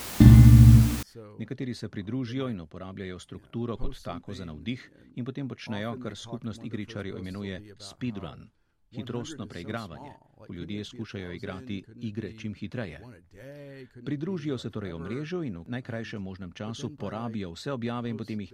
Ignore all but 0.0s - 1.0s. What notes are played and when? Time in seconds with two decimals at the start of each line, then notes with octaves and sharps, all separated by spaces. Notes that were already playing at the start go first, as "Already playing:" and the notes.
0.20 C2 A#2 A3 D4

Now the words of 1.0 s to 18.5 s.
Nekateri se pridružijo in uporabljajo strukturo kot tako za navdih in potem počnejo, kar skupnost igričarjev imenuje speedrun hitrostno preigravanje, ko ljudje skušajo igrati igre čim hitreje. Pridružijo se torej omrežju in v najkrajšem možnem času porabijo vse objave in potem jih